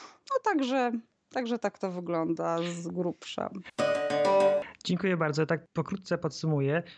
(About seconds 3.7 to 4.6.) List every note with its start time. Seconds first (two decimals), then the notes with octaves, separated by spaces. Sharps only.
3.79 D3 D#5
3.95 D3
4.10 D3
4.25 G3
4.40 D3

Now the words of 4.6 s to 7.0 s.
Dziękuję bardzo. Tak pokrótce podsumuję.